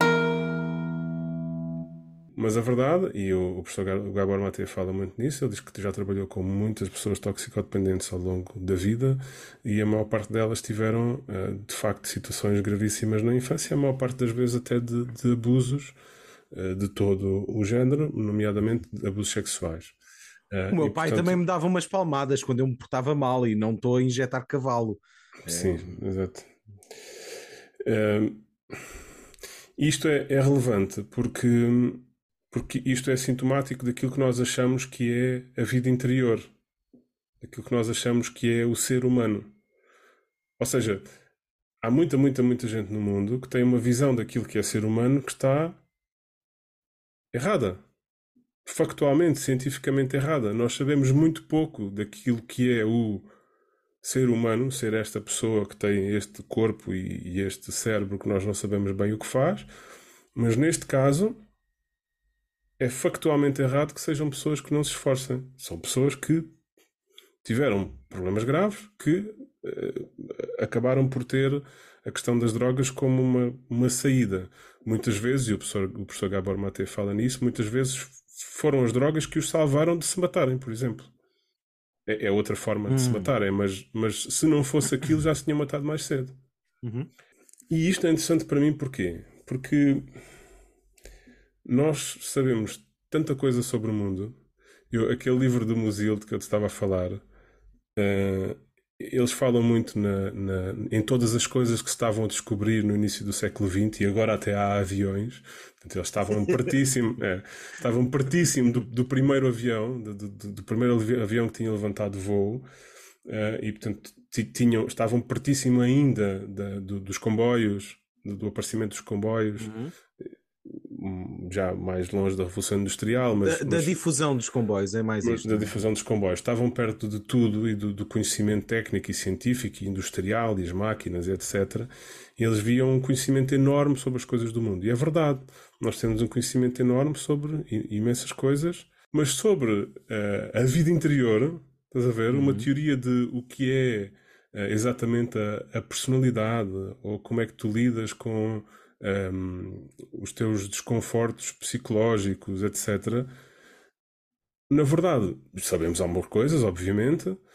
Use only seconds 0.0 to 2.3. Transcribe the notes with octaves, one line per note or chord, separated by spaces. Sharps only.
E2 A#4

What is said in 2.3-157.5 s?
Mas a verdade, e o, o professor Gabor Maté fala muito nisso, ele diz que já trabalhou com muitas pessoas toxicodependentes ao longo da vida e a maior parte delas tiveram, eh, de facto, situações gravíssimas na infância, a maior parte das vezes até de, de abusos eh, de todo o género, nomeadamente abusos sexuais. Eh, O meu e, pai portanto, também me dava umas palmadas quando eu me portava mal e não estou a injetar cavalo. Sim, exato. Isto é, é relevante porque, porque isto é sintomático daquilo que nós achamos que é a vida interior, daquilo que nós achamos que é o ser humano. Ou seja, há muita, muita, muita gente no mundo que tem uma visão daquilo que é ser humano que está errada. Factualmente, cientificamente errada. Nós sabemos muito pouco daquilo que é o ser humano, ser esta pessoa que tem este corpo e, e este cérebro que nós não sabemos bem o que faz, mas neste caso é factualmente errado que sejam pessoas que não se esforcem. São pessoas que tiveram problemas graves que eh, acabaram por ter a questão das drogas como uma, uma saída. Muitas vezes, e o professor, o professor Gabor Maté fala nisso, muitas vezes foram as drogas que os salvaram de se matarem, por exemplo. É, é outra forma de se matarem, mas, mas se não fosse aquilo já se tinham matado mais cedo. Uhum. E isto é interessante para mim porquê? Porque nós sabemos tanta coisa sobre o mundo. Eu, aquele livro do Musilde que eu te estava a falar, eh, eles falam muito na, na- em todas as coisas que se estavam a descobrir no início do século XX e agora até há aviões. Portanto, eles estavam pertíssimo, é, estavam pertíssimo do, do primeiro avião, do, do- do primeiro avi- avião que tinha levantado voo. eh, e portanto ti- tinham, estavam pertíssimo ainda da- do- dos comboios, do, do aparecimento dos comboios, hum, já mais longe da Revolução Industrial, mas, Da, da mas- difusão dos comboios, é mais mas isto. da difusão dos comboios. Estavam perto de tudo e do, do conhecimento técnico e científico e industrial e as máquinas etc. E eles viam um conhecimento enorme sobre as coisas do mundo. E é verdade. Nós temos um conhecimento enorme sobre imensas coisas, mas sobre eh, a vida interior, estás a ver? Uma teoria de o que é eh, exatamente a, a personalidade ou como é que tu lidas com ehm, os teus desconfortos psicológicos, etc. Na verdade, sabemos algumas coisas, obviamente,